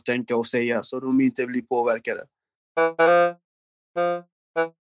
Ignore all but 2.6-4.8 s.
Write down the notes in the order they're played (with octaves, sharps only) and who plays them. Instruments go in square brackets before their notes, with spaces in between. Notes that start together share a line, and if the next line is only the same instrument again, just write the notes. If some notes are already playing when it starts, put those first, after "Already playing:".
[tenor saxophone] E3
E3
F3
F3
E3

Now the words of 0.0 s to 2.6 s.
tänka och säga. Så de inte blir påverkade.